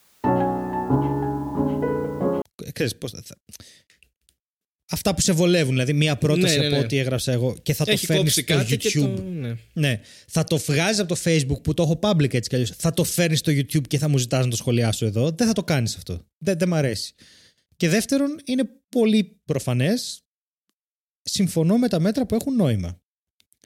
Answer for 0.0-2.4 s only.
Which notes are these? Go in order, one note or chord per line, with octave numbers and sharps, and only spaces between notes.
B1 B2 F#3 C#4 A5
G#5
A5
C#2 C#3 G#3 D4
G#5
F2 D3 G#3 C#4
B4
A4
B4
F3 G#3 C#4 C#5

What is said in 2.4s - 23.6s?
Ξέρεις, πώς θα... Αυτά που σε βολεύουν, δηλαδή μία πρόταση Ναι, ναι, από ναι. ό,τι έγραψα εγώ και θα το Έχει φέρνεις κόψει στο κάτι YouTube. και το. Ναι. Ναι. Θα το βγάζεις από το Facebook που το έχω public έτσι κι αλλιώς. Θα το φέρνεις στο YouTube και θα μου ζητάς να το σχολιάσω εδώ. Δεν θα το κάνεις αυτό. Δεν, δεν μ' αρέσει. Και δεύτερον, είναι πολύ προφανές. Συμφωνώ με τα μέτρα που έχουν νόημα.